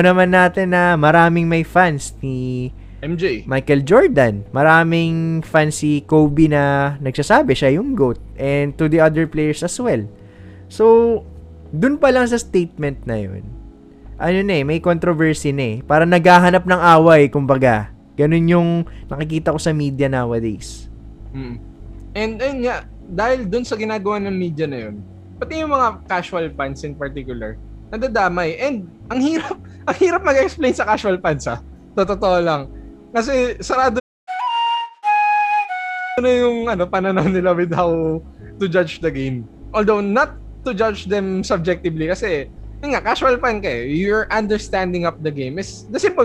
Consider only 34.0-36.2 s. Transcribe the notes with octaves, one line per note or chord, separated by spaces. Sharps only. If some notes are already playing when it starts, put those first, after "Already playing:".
F#5
B5
A#5
G#5
F#5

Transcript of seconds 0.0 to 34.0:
mo naman natin na maraming may fans ni MJ. Michael Jordan. Maraming fan si Kobe na nagsasabi siya yung GOAT. And to the other players as well. So, dun pa lang sa statement na yun, ano na eh, may controversy na eh. Para naghahanap ng away, kumbaga. Ganun yung nakikita ko sa media nowadays. Mm. And ayun nga, dahil dun sa ginagawa ng media na yun, pati yung mga casual fans in particular, nadadamay. And ang hirap, ang hirap mag-explain sa casual fans ha. Totoo lang. Kasi sarado